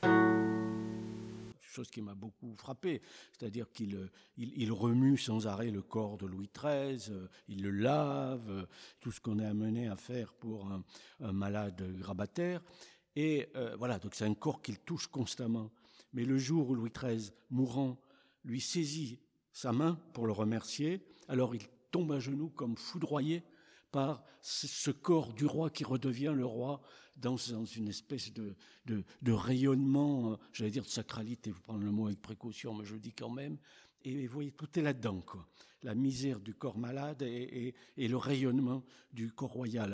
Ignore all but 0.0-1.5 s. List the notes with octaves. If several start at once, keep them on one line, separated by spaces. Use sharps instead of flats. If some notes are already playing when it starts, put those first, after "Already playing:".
A2 F#3 F#4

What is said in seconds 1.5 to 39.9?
chose qui m'a beaucoup frappé. C'est-à-dire qu'il il, il, remue sans arrêt le corps de Louis XIII, il le lave, tout ce qu'on est amené à faire pour un, un malade grabataire. Et euh, voilà, donc c'est un corps qu'il touche constamment. Mais le jour où Louis XIII, mourant, lui saisit sa main pour le remercier, alors il tombe à genoux comme foudroyé par ce corps du roi qui redevient le roi dans, une espèce de, de, de rayonnement, euh, j'allais dire de sacralité, vous prendre le mot avec précaution, mais je le dis quand même. Et vous voyez, tout est là-dedans, quoi. La misère du corps malade et, et, et, le rayonnement du corps royal.